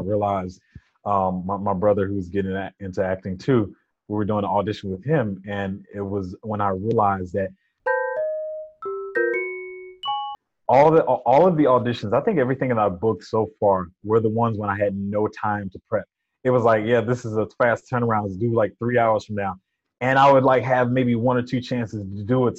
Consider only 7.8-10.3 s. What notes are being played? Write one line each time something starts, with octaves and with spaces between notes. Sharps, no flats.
B4 C5 A5 B5 G6 A#6
D#5
G4 E6
F4 A#4 B4 G6 A#6
F#4 C#7
G#5 C#6 F#7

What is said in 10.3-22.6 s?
all the all of the auditions, I think everything in our book so far were the ones when I had no time to prep. It was like, yeah, this is a fast turnaround. Let's do like three hours from now and I would like have maybe one or two chances to do it.